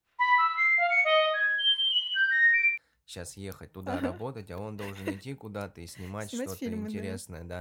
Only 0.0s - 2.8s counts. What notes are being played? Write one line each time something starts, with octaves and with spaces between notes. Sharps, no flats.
B5
E6
C7
F5
C#7
D#5
G#6
G7
F#7
G6
A#6
D7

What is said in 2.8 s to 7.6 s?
сейчас ехать туда ага. работать, а он должен идти куда-то и снимать, снимать что-то интересное, да.